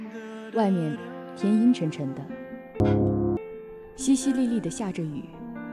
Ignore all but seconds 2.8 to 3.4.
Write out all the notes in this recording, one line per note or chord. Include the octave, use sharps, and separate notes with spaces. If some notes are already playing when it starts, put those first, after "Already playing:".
Already playing: C#2 G#2
F3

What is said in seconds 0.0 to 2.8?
外面天阴沉沉的，